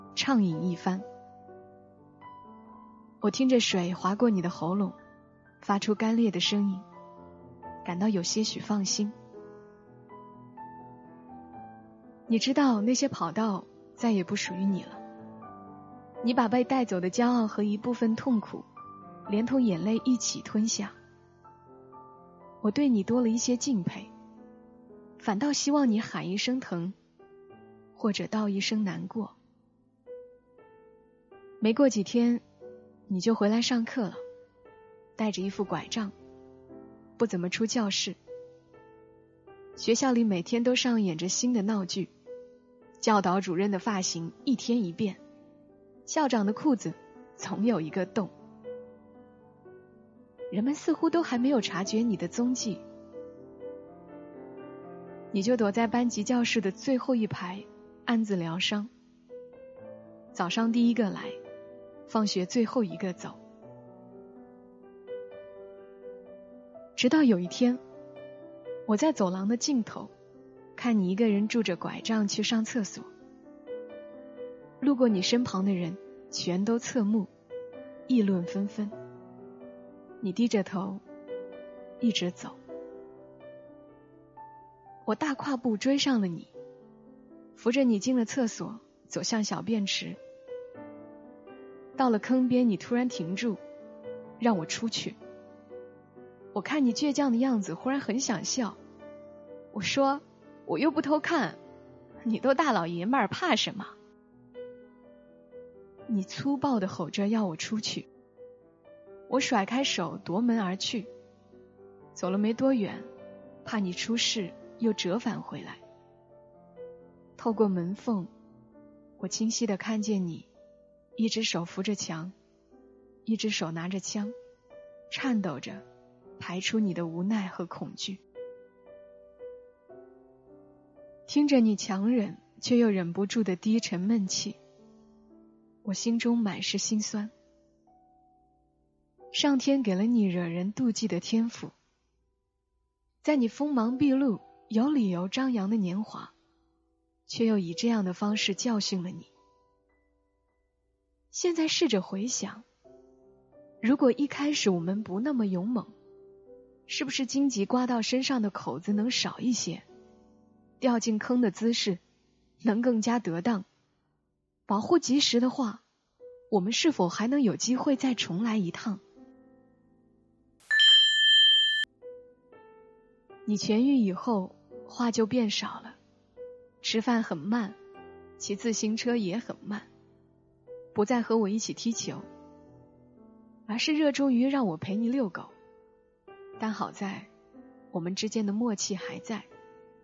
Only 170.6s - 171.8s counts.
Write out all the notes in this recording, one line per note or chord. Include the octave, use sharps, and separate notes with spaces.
A6
G7
A6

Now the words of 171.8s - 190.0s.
你痊愈以后。话就变少了，吃饭很慢，骑自行车也很慢，不再和我一起踢球，而是热衷于让我陪你遛狗。但好在，我们之间的默契还在，